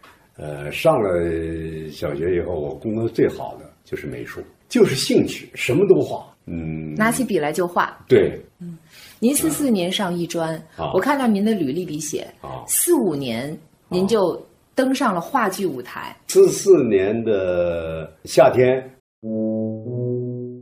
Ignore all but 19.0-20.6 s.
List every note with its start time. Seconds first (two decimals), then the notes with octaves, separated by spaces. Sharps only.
19.23 A2
19.85 B2
20.16 B2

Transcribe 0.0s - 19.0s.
呃，上了小学以后，我功课最好的就是美术，就是兴趣，什么都画。嗯，拿起笔来就画。对。嗯您四四年上艺专，啊我看到您的履历里写，啊，四五年您就登上了话剧舞台。四四年的夏天